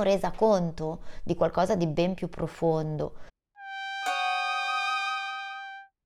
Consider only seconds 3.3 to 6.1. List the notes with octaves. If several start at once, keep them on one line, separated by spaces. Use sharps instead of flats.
G5
C#5 F#5 D#6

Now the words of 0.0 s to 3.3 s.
resa conto di qualcosa di ben più profondo,